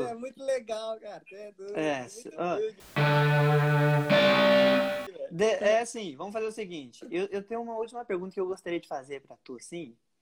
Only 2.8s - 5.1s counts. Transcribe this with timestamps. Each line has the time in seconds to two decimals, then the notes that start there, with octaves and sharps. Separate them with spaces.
2.98 D3
4.11 C4 D5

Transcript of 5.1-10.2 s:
De- é assim, vamos fazer o seguinte. Eu, eu tenho uma última pergunta que eu gostaria de fazer pra tu, assim.